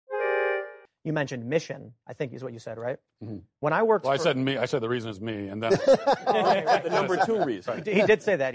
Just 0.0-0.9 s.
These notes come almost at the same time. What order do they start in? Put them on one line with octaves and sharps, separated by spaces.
C5 G#4 A#4 D5 G4